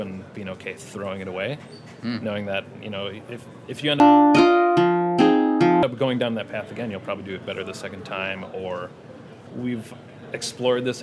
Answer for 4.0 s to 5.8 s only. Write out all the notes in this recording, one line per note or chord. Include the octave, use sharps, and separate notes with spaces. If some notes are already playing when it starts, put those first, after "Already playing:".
Already playing: D4 F4
F4 A#4 D#5
F3
C4 D#4 G#4
F3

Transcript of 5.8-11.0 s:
up going down that path again, you'll probably do it better the second time. Or we've explored this